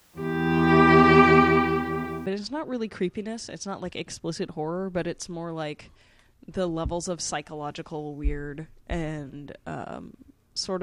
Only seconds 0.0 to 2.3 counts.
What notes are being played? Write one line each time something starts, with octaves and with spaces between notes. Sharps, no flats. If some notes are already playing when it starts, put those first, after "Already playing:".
E2 G4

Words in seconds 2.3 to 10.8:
And it's not really creepiness. It's not like explicit horror, but it's more like the levels of psychological weird and um, sort